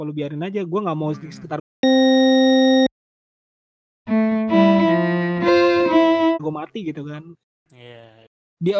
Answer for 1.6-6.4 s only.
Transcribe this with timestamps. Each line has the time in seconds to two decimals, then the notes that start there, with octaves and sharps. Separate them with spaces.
1.83 C4 A#6
4.08 A3
4.49 G3 E4
4.87 F3
5.42 F4 C5
5.88 E4